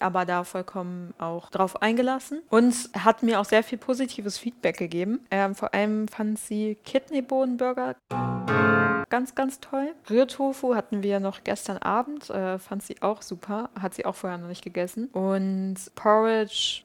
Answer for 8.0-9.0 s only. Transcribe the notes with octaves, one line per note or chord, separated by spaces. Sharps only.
B1
G#2 C#3 F3 A3